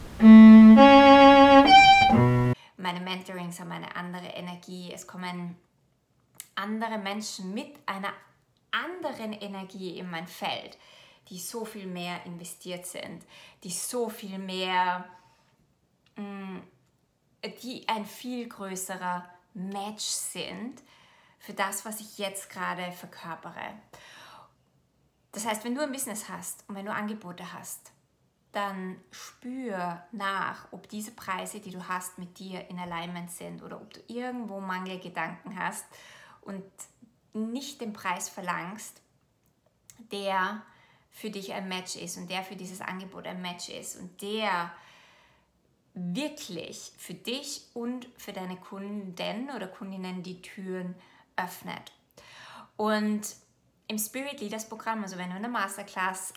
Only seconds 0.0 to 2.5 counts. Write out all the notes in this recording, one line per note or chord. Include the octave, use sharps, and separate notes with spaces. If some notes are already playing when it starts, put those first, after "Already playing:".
A3
C#4
G5
B2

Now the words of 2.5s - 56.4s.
meine Mentorings haben eine andere Energie. Es kommen andere Menschen mit einer anderen Energie in mein Feld, die so viel mehr investiert sind, die so viel mehr, mm, die ein viel größerer Match sind für das, was ich jetzt gerade verkörpere. Das heißt, wenn du ein Business hast und wenn du Angebote hast, dann spür nach, ob diese Preise, die du hast, mit dir in Alignment sind oder ob du irgendwo Mangelgedanken hast und nicht den Preis verlangst, der für dich ein Match ist und der für dieses Angebot ein Match ist und der wirklich für dich und für deine Kunden oder Kundinnen die Türen öffnet. Und im Spirit Leaders Programm, also wenn du in der Masterclass